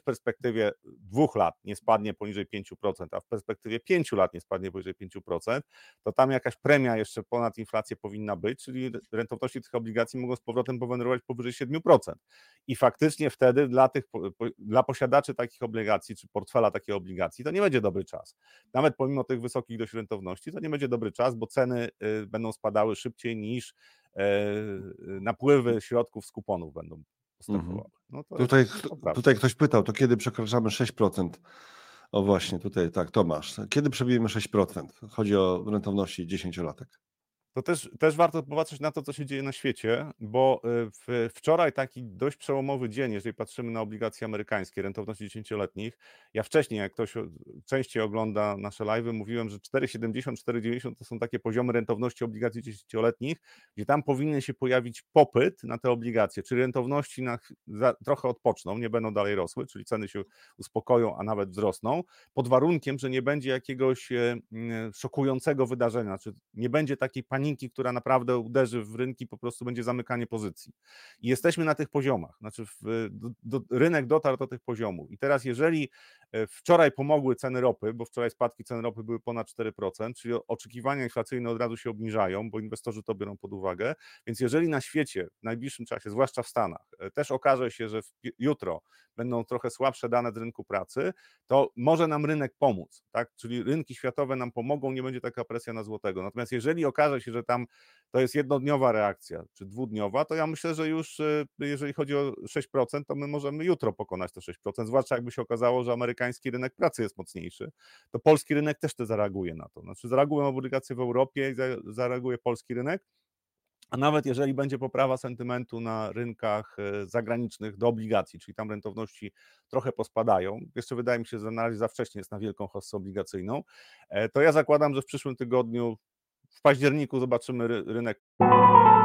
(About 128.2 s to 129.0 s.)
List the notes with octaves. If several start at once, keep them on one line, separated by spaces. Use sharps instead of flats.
A2 F#3 B3 F#4
B4
B4
A#4
A4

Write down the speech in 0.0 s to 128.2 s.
perspektywie dwóch lat nie spadnie poniżej 5%, a w perspektywie pięciu lat nie spadnie poniżej 5%, to tam jakaś premia jeszcze ponad inflację powinna być, czyli rentowności tych obligacji mogą z powrotem powędrować powyżej 7%. I faktycznie wtedy dla, tych, dla posiadaczy takich obligacji, czy portfela takiej obligacji, to nie będzie dobry czas. Nawet pomimo tych wysokich dość rentowności, to nie będzie dobry czas, bo ceny y, będą spadały szybciej niż e, napływy środków z kuponów będą Mhm. No tutaj, tutaj ktoś pytał, to kiedy przekraczamy 6%? O właśnie, tutaj tak, Tomasz. Kiedy przebijemy 6%? Chodzi o rentowności 10-latek to też, też warto popatrzeć na to, co się dzieje na świecie, bo y, w, wczoraj taki dość przełomowy dzień, jeżeli patrzymy na obligacje amerykańskie, rentowności dziesięcioletnich. Ja wcześniej, jak ktoś częściej ogląda nasze live'y, mówiłem, że 4,70, 4,90 to są takie poziomy rentowności obligacji dziesięcioletnich, gdzie tam powinien się pojawić popyt na te obligacje, czyli rentowności na, za, trochę odpoczną, nie będą dalej rosły, czyli ceny się uspokoją, a nawet wzrosną, pod warunkiem, że nie będzie jakiegoś e, szokującego wydarzenia, znaczy nie będzie takiej paniki, która naprawdę uderzy w rynki, po prostu będzie zamykanie pozycji. I jesteśmy na tych poziomach, znaczy w, do, do, rynek dotarł do tych poziomów. I teraz, jeżeli e, wczoraj pomogły ceny ropy, bo wczoraj spadki cen ropy były ponad 4%, czyli oczekiwania inflacyjne od razu się obniżają, bo inwestorzy to biorą pod uwagę. Więc jeżeli na świecie w najbliższym czasie, zwłaszcza w Stanach, e, też okaże się, że jutro będą trochę słabsze dane z rynku pracy, to może nam rynek pomóc, tak? Czyli rynki światowe nam pomogą, nie będzie taka presja na złotego. Natomiast jeżeli okaże się, że tam to jest jednodniowa reakcja, czy dwudniowa, to ja myślę, że już e, jeżeli chodzi o 6%, to my możemy jutro pokonać to 6%, zwłaszcza jakby się okazało, że amerykański rynek pracy jest mocniejszy, to polski rynek też te zareaguje na to. Znaczy zareagują obligacje w Europie i zareaguje polski rynek, a nawet jeżeli będzie poprawa sentymentu na rynkach e, zagranicznych do obligacji, czyli tam rentowności trochę pospadają, jeszcze wydaje mi się, że na razie za wcześnie jest na wielką hossę obligacyjną, e, to ja zakładam, że w przyszłym tygodniu w październiku zobaczymy rynek